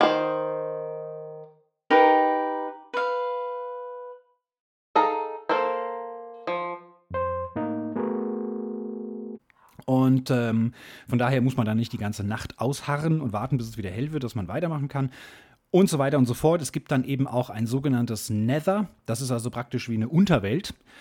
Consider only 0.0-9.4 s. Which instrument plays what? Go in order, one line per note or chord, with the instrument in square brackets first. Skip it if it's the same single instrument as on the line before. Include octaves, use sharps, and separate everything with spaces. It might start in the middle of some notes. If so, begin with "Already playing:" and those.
[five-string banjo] D#3 C5
[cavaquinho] D#4 G4 A#4 B4
B4 F5
[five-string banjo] D#4 G#4 A4 F5 A#5
A#3 A4 A#4 C5
F3
[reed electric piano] F2 C5
A2 A#3 D#4
A3 B3 F#4 G#4 A#4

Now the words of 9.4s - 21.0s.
Und ähm, von daher muss man dann nicht die ganze Nacht ausharren und warten, bis es wieder hell wird, dass man weitermachen kann. Und so weiter und so fort. Es gibt dann eben auch ein sogenanntes Nether. Das ist also praktisch wie eine Unterwelt.